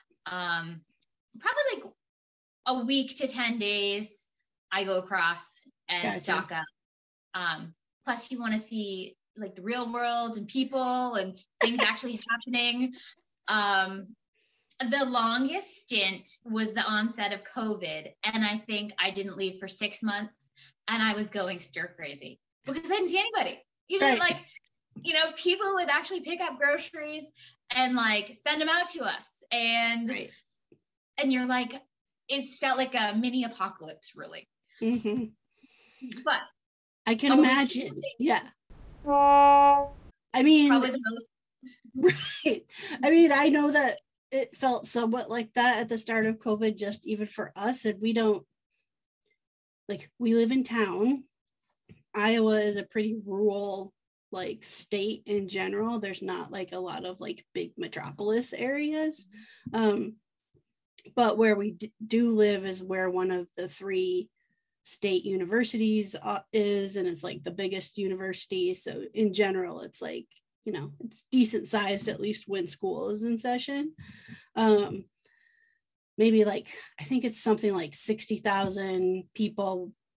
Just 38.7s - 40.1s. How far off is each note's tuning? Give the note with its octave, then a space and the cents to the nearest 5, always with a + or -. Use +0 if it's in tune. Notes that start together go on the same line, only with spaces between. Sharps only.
C#4 +35